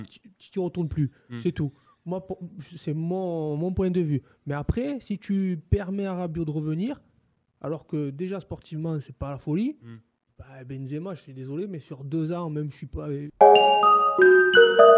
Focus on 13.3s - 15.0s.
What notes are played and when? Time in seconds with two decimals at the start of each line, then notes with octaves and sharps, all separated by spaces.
13.41 G#4 C#5 D#5 F#5 G#5
13.55 F7
13.83 D#6
14.18 F#4 G6
14.54 A#4 F#6 F#7
14.79 D5 E5 D#6